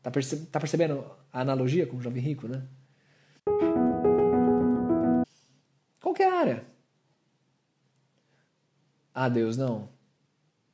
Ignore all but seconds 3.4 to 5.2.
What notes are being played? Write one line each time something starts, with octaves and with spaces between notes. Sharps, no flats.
G#4
E4
B3
B3
G#4
G#4
B3
G#4
B3
B3
E4
B3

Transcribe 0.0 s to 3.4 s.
Tá, perce tá percebendo a analogia com o jovem rico, né?